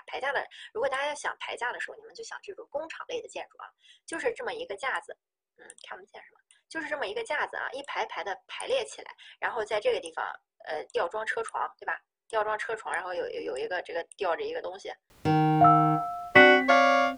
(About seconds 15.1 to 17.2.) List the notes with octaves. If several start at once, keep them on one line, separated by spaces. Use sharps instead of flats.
D#3
F5 E6
C4 D4 F#4 B6
C#5 D5 F5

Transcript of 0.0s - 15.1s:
排架的，如果大家要想排架的时候，你们就想这种工厂类的建筑啊，就是这么一个架子，嗯，看不见是吧？就是这么一个架子啊，一排排的排列起来，然后在这个地方，呃，吊装车床，对吧？吊装车床，然后有有一个这个吊着一个东西，